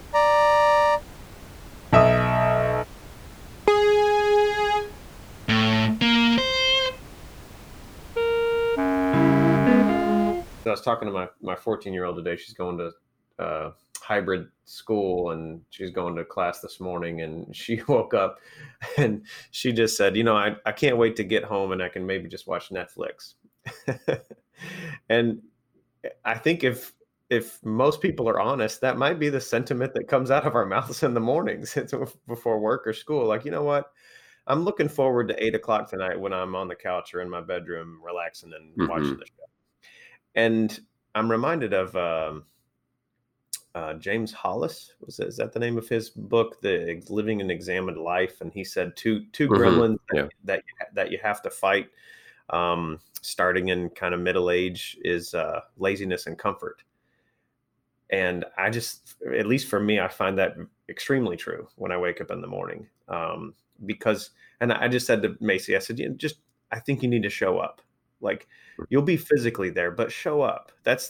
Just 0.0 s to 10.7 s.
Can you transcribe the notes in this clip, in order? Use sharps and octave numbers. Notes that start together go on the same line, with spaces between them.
D5 A#5
B1 E5 D#6
G#4
A2
A#3
C5
A#4
F#2
C#3 G3 E4
G#3 B3
F4